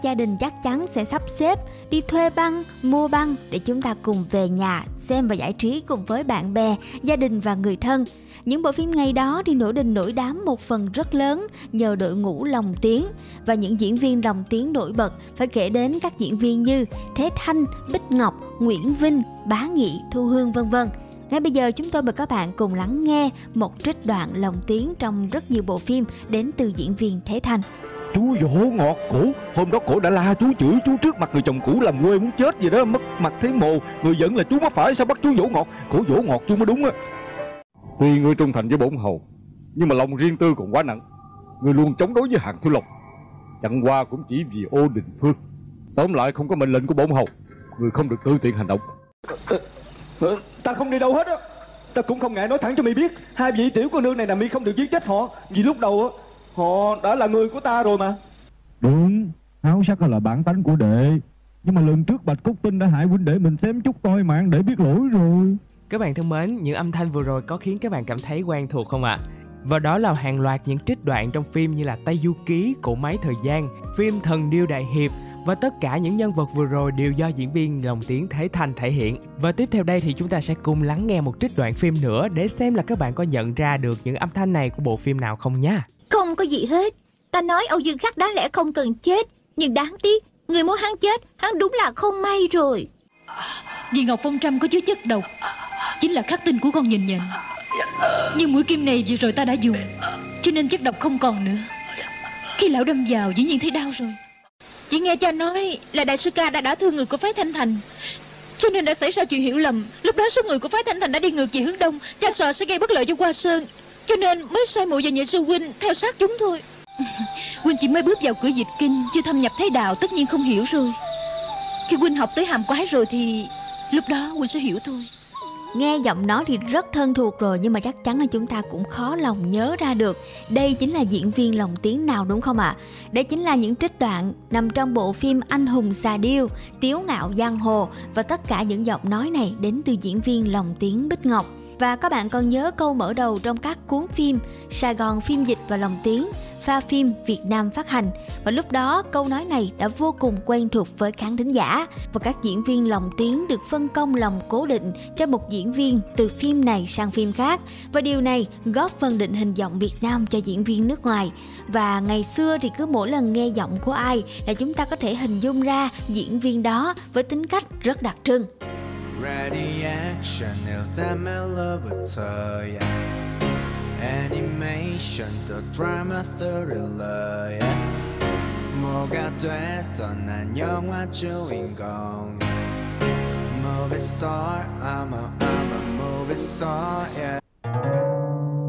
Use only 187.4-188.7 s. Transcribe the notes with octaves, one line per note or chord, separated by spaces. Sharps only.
A#2
B2
C#3
D3